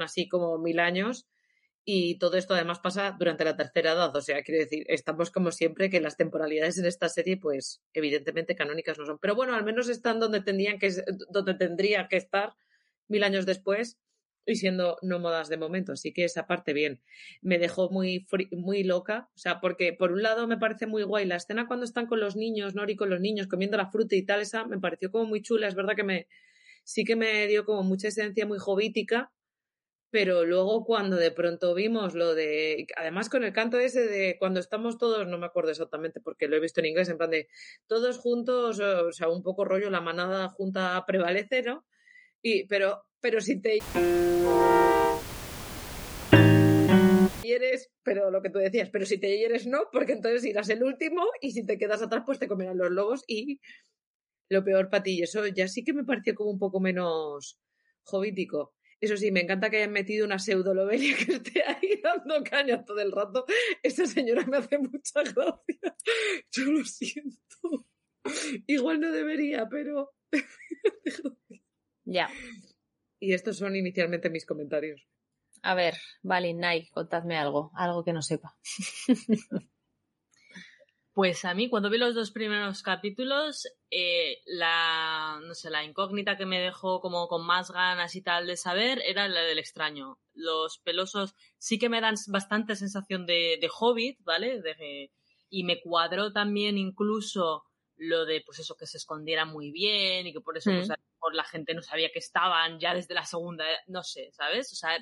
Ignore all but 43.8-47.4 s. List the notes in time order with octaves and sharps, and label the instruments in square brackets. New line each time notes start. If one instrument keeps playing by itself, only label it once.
[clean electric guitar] F3
[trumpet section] E4 G4 A#4
[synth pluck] A2 E3 A6 [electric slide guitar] D#4 G4 C#5
[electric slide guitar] F#3 G3 F#4